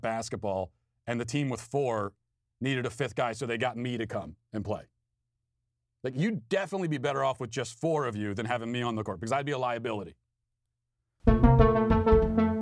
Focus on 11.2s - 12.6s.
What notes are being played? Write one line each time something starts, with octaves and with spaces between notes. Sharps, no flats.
A#2 A3
C3 A#3
A#2 A3
A3
F2 A3
A3
F2
F2
A3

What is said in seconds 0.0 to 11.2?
basketball and the team with four needed a fifth guy, so they got me to come and play. Like you'd definitely be better off with just four of you than having me on the court because I'd be a liability.